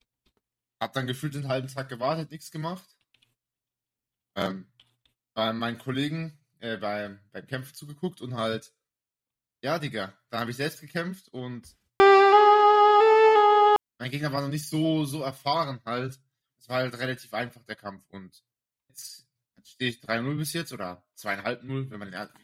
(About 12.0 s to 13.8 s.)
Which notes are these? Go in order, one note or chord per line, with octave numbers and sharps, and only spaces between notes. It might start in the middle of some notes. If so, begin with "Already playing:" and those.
Already playing: G4
G#4
A4
G#4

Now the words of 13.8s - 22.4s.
mein Gegner war noch nicht so, so erfahren halt. Es war halt relativ einfach, der Kampf. Und jetzt, jetzt stehe ich 3-0 bis jetzt oder 2,5-0, wenn man den,